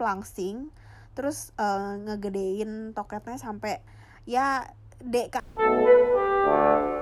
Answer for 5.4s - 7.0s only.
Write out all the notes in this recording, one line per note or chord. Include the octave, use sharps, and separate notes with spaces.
B1 B2 A3 A4
B4
G4
D2 D3 A3